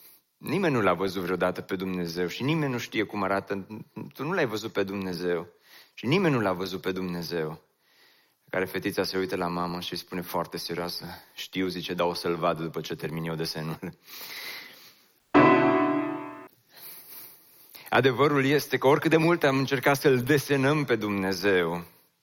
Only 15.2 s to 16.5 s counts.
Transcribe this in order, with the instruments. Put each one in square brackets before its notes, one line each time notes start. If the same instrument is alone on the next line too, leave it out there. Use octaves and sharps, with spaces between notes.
[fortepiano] B2 D3 E4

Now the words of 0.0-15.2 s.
nimeni nu l-a văzut vreodată pe Dumnezeu și nimeni nu știe cum arată, tu nu l-ai văzut pe Dumnezeu. Și nimeni nu l-a văzut pe Dumnezeu. Care fetița se uită la mama și îi spune foarte serioasă, știu, zice, dar o să-l vad după ce termin eu desenul.